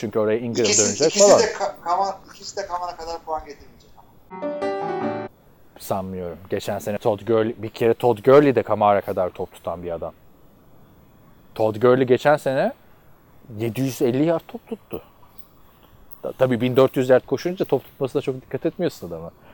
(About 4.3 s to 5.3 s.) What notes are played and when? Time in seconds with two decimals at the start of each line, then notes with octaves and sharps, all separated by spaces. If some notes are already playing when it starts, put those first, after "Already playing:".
Already playing: F#3 G4
4.42 D4
4.62 D4 G4
4.81 E3
4.88 F#4
5.01 A2 D4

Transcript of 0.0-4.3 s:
Çünkü oraya Ingram İkisi, dönecek ikisi falan. de ka- kama, ikisi de kamera kadar puan getirmeyecek.